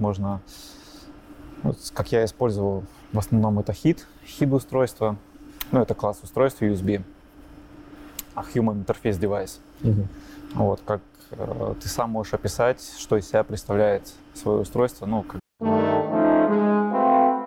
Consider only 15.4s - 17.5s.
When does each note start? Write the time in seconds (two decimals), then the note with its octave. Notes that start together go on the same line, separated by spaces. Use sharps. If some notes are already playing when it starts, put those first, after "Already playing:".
15.62 G2 D#3 A3
16.10 F3 A3 C#4 D#4
16.48 G#3
16.91 A3 C4 F#4 B4 C5 F5